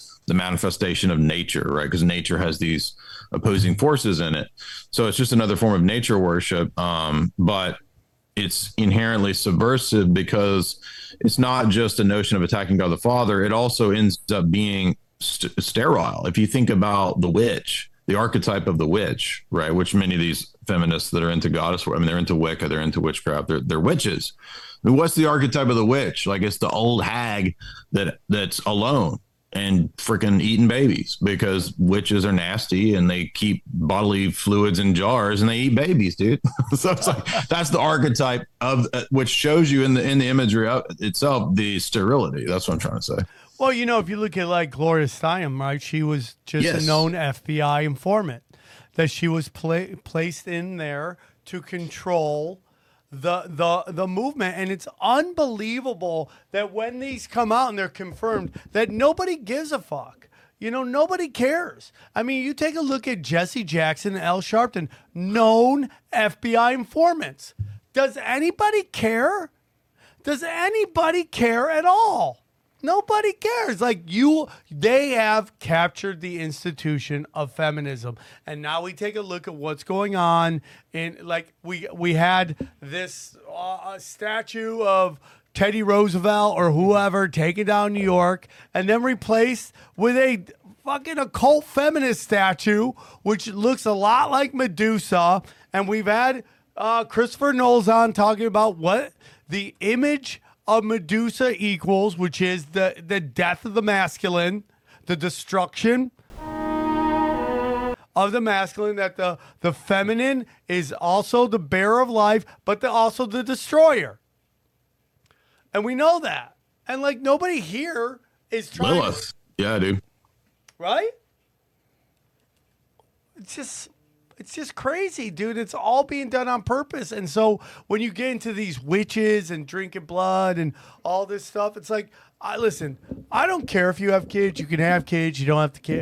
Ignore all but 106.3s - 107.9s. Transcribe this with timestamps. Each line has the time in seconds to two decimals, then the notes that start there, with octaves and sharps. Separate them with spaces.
106.44 A#2 G#3 D#4
107.39 B3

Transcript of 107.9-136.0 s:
of the masculine. That the the feminine is also the bearer of life, but the, also the destroyer. And we know that. And like nobody here is trying. Lilith. Yeah, dude. right? It's just it's just crazy, dude. It's all being done on purpose. And so when you get into these witches and drinking blood and all this stuff, it's like, I listen, I don't care if you have kids, you can have kids, you don't have to